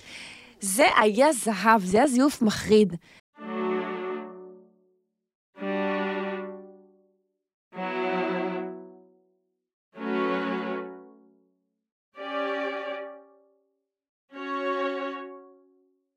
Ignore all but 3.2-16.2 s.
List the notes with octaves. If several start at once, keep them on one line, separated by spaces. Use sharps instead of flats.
F#3 A3 D4
G3 D4 F#4
F#3 B3 E4
F#3 A3 C#4 F#4 B4
C#4 G4 D5
C#4 F#4 C#5